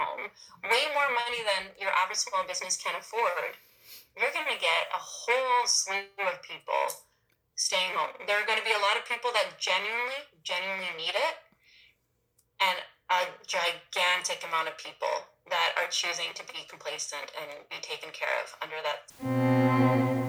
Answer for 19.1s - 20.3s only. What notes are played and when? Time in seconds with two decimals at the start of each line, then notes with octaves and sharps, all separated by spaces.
19.23 B2 C4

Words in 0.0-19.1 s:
home, way more money than your average small business can afford. You're going to get a whole slew of people staying home. There are going to be a lot of people that genuinely, genuinely need it, and a gigantic amount of people that are choosing to be complacent and be taken care of under that